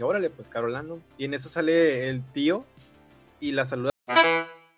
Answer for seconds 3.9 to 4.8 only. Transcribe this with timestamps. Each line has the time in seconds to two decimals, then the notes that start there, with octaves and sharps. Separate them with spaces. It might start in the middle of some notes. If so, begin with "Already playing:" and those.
4.09 B2
4.16 E4
4.23 E3